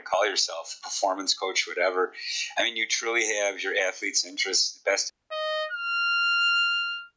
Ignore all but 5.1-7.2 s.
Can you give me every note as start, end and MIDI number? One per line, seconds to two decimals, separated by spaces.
5.32 5.64 75
5.72 7.08 89